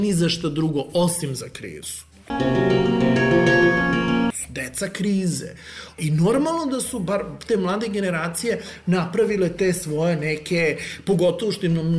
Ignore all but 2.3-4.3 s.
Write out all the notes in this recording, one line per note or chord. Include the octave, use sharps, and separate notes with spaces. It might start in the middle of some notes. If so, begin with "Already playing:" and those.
Already playing: A#3 C#4
C3
F#3
A#3
A#3
C3
A#3 C#5
F3
F3 C#5
F3
C#4
A#3
C#4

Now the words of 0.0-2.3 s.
ni za šta drugo osim za krizu